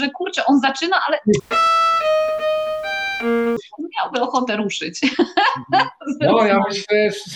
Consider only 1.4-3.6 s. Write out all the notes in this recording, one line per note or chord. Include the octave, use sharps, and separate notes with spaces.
E5
D#5
D#5
G5
A#3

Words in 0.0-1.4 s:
że kurczę, on zaczyna, ale